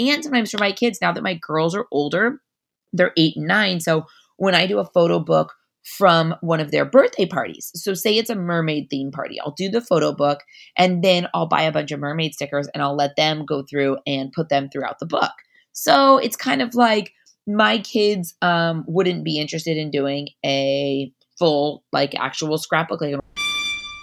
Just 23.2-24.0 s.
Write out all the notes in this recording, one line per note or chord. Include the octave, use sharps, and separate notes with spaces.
D6